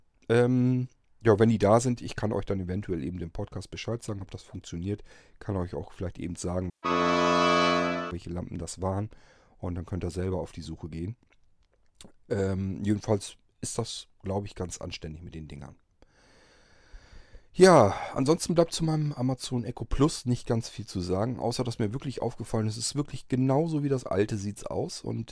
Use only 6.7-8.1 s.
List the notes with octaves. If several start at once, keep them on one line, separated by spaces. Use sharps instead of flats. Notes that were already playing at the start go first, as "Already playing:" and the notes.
F2 D4 E4 C#6 D#6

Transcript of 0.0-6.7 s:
Ähm, ja, wenn die da sind, ich kann euch dann eventuell eben den Podcast Bescheid sagen, ob das funktioniert. Kann euch auch vielleicht eben sagen,